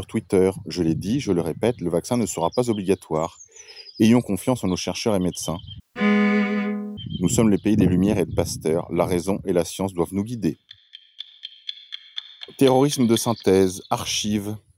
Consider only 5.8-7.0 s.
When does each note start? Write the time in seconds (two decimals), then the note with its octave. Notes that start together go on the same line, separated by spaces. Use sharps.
5.97 G#3 B3